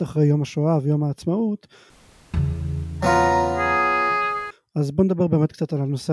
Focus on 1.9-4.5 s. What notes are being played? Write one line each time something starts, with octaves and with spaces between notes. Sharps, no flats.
E2 C#3
F#3 B3 F4 A#5
G#4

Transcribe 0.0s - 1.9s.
אחרי יום השואה ויום העצמאות,